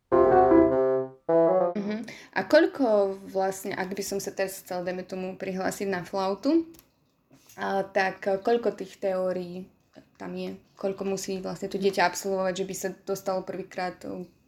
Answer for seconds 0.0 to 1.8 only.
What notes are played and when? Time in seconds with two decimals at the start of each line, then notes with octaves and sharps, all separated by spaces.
0.12 C3 F4
0.26 G4
0.31 F#4
0.51 E4
0.70 C3
1.28 E3
1.48 F#3
1.60 F3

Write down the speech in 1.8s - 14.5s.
Uh-huh. A koľko vlastne, ak by som sa teraz chcel, dajme tomu, prihlásiť na flautu, a, tak a, koľko tých teórií tam je? Koľko musí vlastne to dieťa absolvovať, že by sa dostalo prvýkrát k